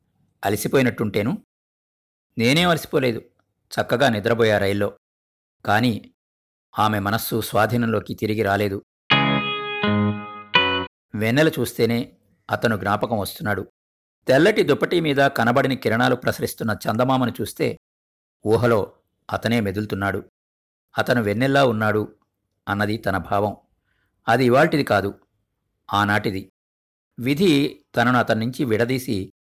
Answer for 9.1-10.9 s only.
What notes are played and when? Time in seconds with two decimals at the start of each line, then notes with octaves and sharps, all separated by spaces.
9.11 C#2 C#3 E3 G#3 G#4
9.83 G#2 G#3
10.55 F#2 F#3 B4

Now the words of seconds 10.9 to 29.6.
వెన్నెల చూస్తేనే అతను జ్ఞాపకం వస్తున్నాడు. తెల్లటి దుప్పటి మీద కనబడిన కిరణాలు ప్రసరిస్తున్న చందమామను చూస్తే ఊహలో అతనే మెదులుతున్నాడు. అతను వెన్నెల్లా ఉన్నాడు అన్నది తన భావం. అది ఇవాల్టిది కాదు ఆనాటిది. విధి తనను అతని నుంచి విడదీసి